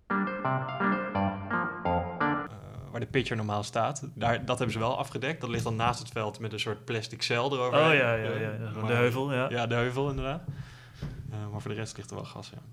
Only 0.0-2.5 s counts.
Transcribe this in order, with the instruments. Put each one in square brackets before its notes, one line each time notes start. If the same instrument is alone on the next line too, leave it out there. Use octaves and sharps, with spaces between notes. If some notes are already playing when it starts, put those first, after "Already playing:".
[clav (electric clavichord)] G3 A#3 D4
C5
C3 D5
F5
G3 A#3 D4
C5
G2 D5
F3 A#3
F2 F5
D3 A#3 D4 D5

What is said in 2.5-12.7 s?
waar de pitcher normaal staat. Daar, dat hebben ze wel afgedekt. Dat ligt dan naast het veld met een soort plastic cel erover. oh ja, ja, ja, ja. Maar- de heuvel, ja. Ja, de heuvel inderdaad. Maar voor de rest ligt er wel gas, ja.